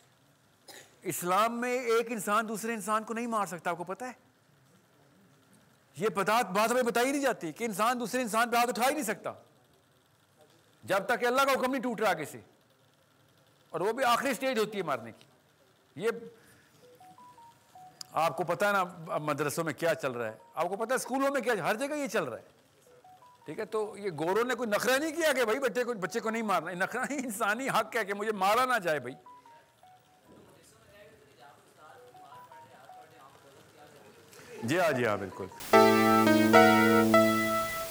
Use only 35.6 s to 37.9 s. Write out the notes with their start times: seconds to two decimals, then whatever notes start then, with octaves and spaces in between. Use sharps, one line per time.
35.73 A2 G4 A4 E5
36.27 D#4
36.53 A#4 E5 F#5
37.14 E5